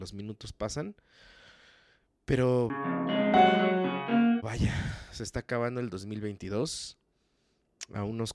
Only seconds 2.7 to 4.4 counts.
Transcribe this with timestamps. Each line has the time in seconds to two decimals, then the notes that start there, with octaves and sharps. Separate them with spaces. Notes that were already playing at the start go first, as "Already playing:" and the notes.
Already playing: C#3
2.84 F2
3.09 G#3
3.34 F#3 F#5
3.59 F#3
3.84 C#3
4.08 A#3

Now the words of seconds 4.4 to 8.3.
vaya, se está acabando el 2022. A unos